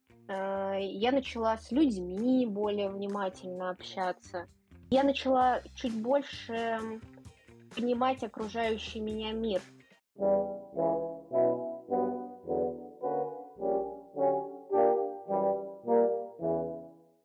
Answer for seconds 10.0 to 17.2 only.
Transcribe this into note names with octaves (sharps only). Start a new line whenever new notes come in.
E2 C#3 G3
C#2 C#3 E3
B2 F#3 C#4 E4
G2 F#3 B3 F#4
E2 D3 F#3 B3
D3 A#3 C#4 F#4 B4
A#1 A#2 G3 C#4
D3 F#3 C#4 G4
A#2 A#3 D4 G4
F#2 E3 G3
A#2 G3 A#3
E2 C#3 E3